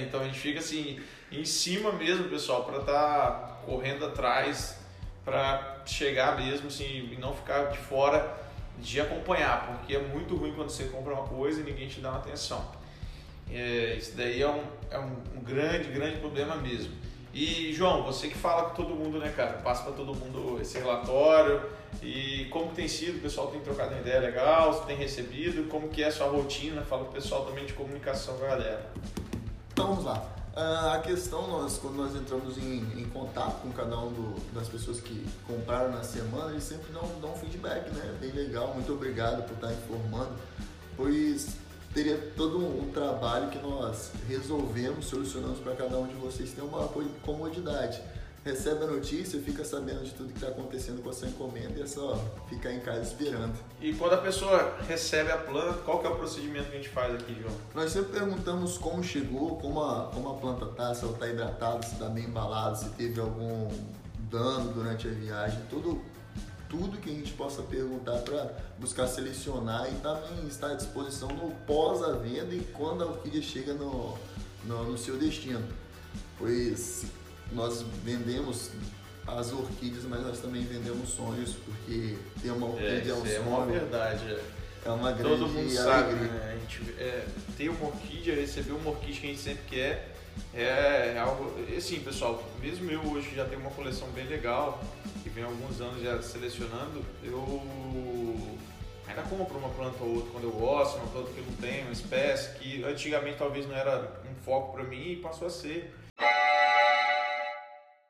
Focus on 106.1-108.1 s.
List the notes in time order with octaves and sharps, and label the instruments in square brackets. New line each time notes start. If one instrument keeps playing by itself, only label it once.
[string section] D5 F#5 G#5 E6 B6 C7